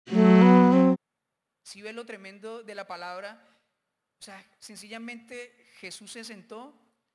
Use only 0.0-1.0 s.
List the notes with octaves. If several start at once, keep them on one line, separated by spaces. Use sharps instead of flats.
F#3 A3
B3
C4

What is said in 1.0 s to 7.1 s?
Si ves lo tremendo de la palabra, o sea, sencillamente Jesús se sentó